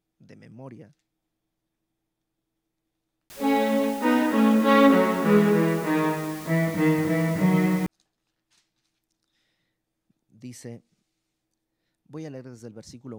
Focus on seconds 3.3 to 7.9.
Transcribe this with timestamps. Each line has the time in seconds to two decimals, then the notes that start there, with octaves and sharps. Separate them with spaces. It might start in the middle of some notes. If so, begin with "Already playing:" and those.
3.40 A3 C#4
4.01 B3 D#4
4.32 A3 C#4
4.62 A3 C#4
4.93 F#3 A3
5.24 E3 G#3
5.54 E3
5.85 D#3
6.46 E3
6.77 D#3
7.07 E3
7.37 D#3 F#3